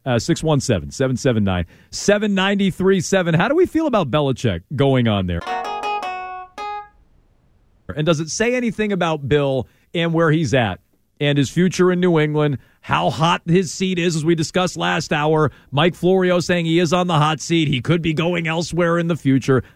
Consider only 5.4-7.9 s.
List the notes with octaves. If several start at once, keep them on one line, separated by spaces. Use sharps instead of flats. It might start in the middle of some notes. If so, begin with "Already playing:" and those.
F4
C3 F#3 A#3 F#4
G#4
G#4
F#4
G#4